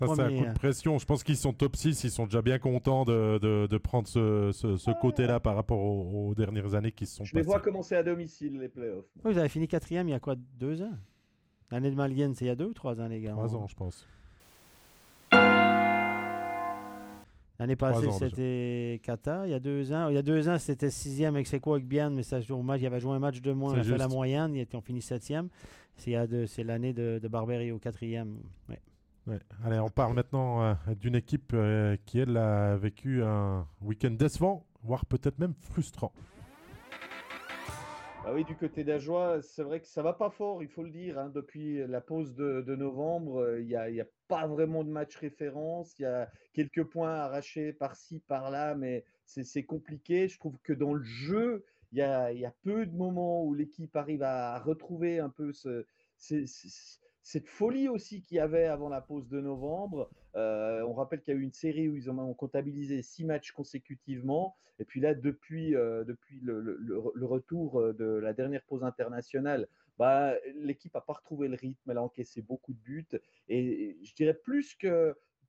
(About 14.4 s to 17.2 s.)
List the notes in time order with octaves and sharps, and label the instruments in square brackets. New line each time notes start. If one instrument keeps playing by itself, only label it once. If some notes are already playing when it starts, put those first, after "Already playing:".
[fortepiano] G#2 B3 F6 [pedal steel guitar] F4 F5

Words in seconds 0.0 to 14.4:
premiers. C'est un coup de pression. Je pense qu'ils sont top 6, ils sont déjà bien contents de, de, de prendre ce, ce, côté-là par rapport aux, dernières années qui se sont Je les vois commencer à domicile, les playoffs. Oui, vous avez fini quatrième il y a quoi, deux ans? L'année de Malguine, c'est il y a deux ou trois ans, les gars? Trois ans, je pense.